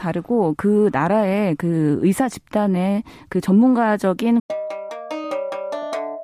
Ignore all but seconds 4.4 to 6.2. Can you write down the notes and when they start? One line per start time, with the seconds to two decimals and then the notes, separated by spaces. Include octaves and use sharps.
4.50 G3 D#5
4.70 G3
4.91 A#3
5.11 D#4 D5
5.24 D5
5.31 G3 C#5
5.52 G3 D5
5.72 D4 E5
5.82 D#5
5.92 D3 E5